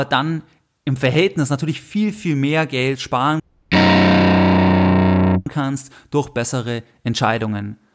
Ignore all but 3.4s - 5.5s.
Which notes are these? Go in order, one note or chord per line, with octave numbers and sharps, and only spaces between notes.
F#2 D#4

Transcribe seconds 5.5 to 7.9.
kannst durch bessere Entscheidungen.